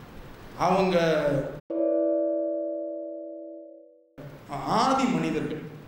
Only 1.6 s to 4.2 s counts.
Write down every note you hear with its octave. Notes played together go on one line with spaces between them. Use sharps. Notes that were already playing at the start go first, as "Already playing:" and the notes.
E4 B4 C#5 D5 E5